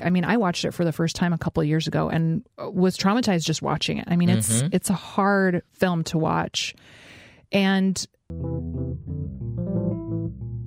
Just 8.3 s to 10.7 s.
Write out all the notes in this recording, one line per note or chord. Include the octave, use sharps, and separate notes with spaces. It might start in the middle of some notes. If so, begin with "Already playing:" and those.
Already playing: E2 E3
C3 E3
E2
C3 E3
G1
F2 D3
C2
A#2
A#1 F3
G3
A2 E3 F3
A1 E4
A2 E3
C2
A#2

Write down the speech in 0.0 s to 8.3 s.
I mean, I watched it for the first time a couple of years ago and was traumatized just watching it. I mean, it's it's a hard film to watch. And